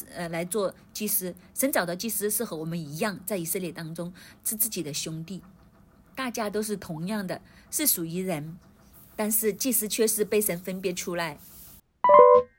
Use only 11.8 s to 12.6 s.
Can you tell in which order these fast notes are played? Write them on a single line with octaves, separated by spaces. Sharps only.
B5 D5 C6 B4